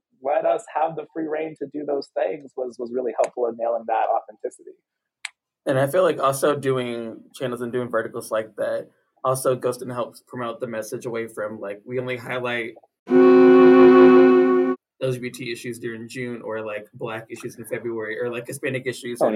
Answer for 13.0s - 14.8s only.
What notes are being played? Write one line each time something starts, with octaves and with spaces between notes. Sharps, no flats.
C4 F#4